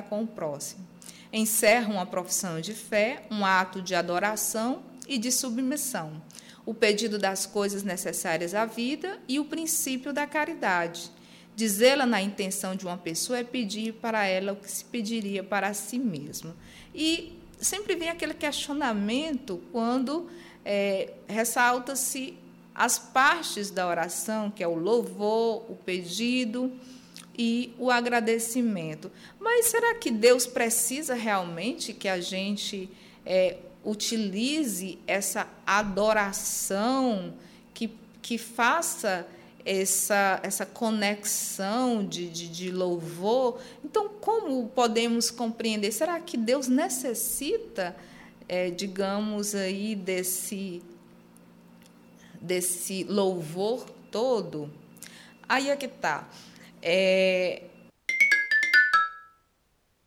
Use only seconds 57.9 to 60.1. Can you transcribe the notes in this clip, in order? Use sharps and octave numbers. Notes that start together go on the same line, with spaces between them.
C7
C#7
G#6 C7
A6
C7
F#6 A6
E6 G#6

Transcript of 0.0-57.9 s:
com o próximo. Encerra uma profissão de fé, um ato de adoração e de submissão, o pedido das coisas necessárias à vida e o princípio da caridade dizê-la na intenção de uma pessoa é pedir para ela o que se pediria para si mesmo. E sempre vem aquele questionamento quando é, ressalta-se as partes da oração, que é o louvor, o pedido e o agradecimento. Mas será que Deus precisa realmente que a gente é, utilize essa adoração, que, que faça essa, essa conexão de, de, de, louvor. Então, como podemos compreender? Será que Deus necessita, é, digamos, aí desse, desse louvor todo? Aí é que está. É,